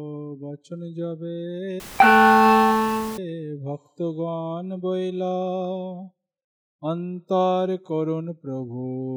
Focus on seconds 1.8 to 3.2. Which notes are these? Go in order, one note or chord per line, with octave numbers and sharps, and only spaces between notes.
A3 G5 F#6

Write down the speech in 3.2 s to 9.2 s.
ভক্তগণ বইলা অন্তর করুণ প্রভু